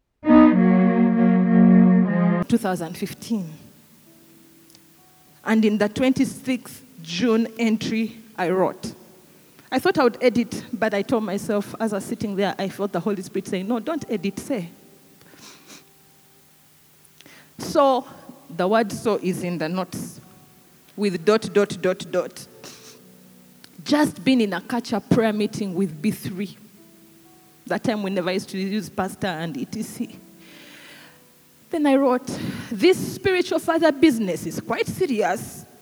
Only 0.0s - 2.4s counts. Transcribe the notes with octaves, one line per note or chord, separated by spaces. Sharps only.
B3 D#4
F#3 A#3
F#3 A#3
F#3 A#3
F3 G#3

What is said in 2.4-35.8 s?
2015. And in the 26th June entry, I wrote. I thought I would edit, but I told myself as I was sitting there, I felt the Holy Spirit saying, No, don't edit, say. So the word so is in the notes with dot, dot, dot, dot. Just been in a catch prayer meeting with B3. That time we never used to use pastor and etc. Then I wrote, This spiritual father business is quite serious.